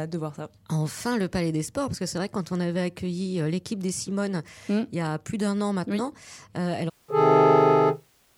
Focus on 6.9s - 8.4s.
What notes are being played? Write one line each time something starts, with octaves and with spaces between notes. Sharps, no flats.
C3 D#3 G#4 A4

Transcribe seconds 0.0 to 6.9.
hâte de voir ça. Enfin, le Palais des Sports, parce que c'est vrai que quand on avait accueilli euh, l'équipe des Simones Mm. il y a plus d'un an maintenant, euh, elle